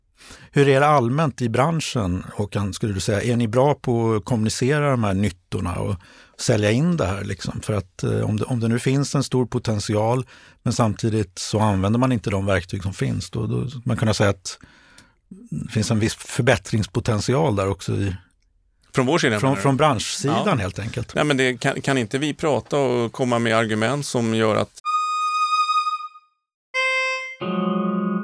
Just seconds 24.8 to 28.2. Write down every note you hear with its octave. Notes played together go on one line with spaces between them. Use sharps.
D#6
C5
F3 F#3 G#3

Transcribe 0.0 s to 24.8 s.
Hur är det allmänt i branschen, Håkan, skulle du säga? Är ni bra på att kommunicera de här nyttorna och sälja in det här? Liksom? För att eh, om, det, om det nu finns en stor potential, men samtidigt så använder man inte de verktyg som finns, då, då man kunna säga att det finns en viss förbättringspotential där också i, från vår sida? Från, från branschsidan ja. helt enkelt. Nej, men det, kan, kan, inte vi prata och komma med argument som gör att